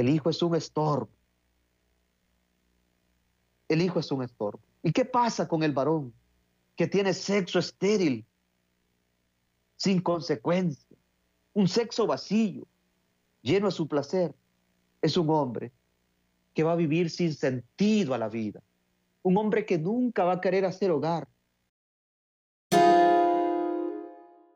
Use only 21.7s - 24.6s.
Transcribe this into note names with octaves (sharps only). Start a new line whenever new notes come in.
D#4 F4 G#4 B4 C5 D#5